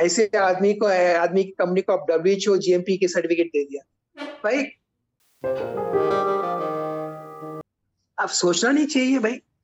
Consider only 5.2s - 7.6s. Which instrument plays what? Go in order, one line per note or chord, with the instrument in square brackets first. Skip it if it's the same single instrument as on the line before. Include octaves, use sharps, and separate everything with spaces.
[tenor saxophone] C3 [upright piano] C5
[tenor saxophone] A#2 [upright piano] A#4
[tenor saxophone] G3 [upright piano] G#4
[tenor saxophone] F3
[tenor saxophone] D#3 [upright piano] G4
[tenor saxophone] G3 [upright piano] G4
[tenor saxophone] G3
F3
D#3
D#3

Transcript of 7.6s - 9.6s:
अब सोचना नहीं चाहिए भाई